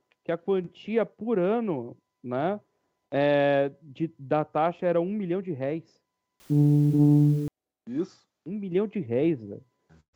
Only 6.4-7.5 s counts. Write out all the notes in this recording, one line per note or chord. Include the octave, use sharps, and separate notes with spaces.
D3
D3